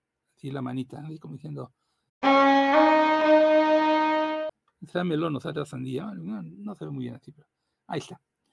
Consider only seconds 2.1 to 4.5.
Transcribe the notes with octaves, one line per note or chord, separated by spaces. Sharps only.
C#4
D#4
D#4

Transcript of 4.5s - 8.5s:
será melón o sandía, no, no se ve muy bien así, pero ahí está.